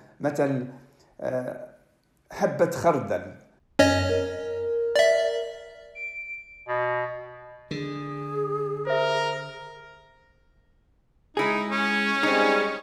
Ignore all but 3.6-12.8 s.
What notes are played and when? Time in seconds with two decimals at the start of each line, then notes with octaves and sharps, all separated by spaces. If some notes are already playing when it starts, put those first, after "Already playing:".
3.79 F#2 C#4 C#5 D#5
4.09 A#4
4.96 D5 E5
5.95 D7
6.68 B2
7.71 D3 G#4
8.87 A#4 C5 E5
11.37 G#3 D#4 E4 G#4
11.71 C#4
12.23 G3 G#3 C4 D#4 G#4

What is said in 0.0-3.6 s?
مثل آه، حبة خردل.